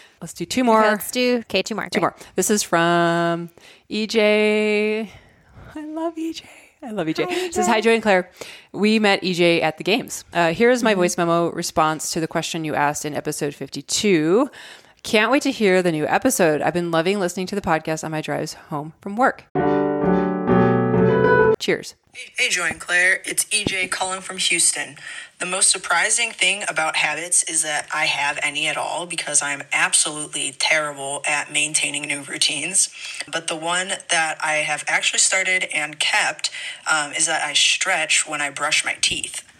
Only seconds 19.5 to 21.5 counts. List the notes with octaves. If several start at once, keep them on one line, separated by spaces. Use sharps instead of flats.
D3 G3 F#4
D3 F#3 A3 G4
B2 F#3 A3 G4
C3 F#3 A3 A4
B4
B4
A3 A4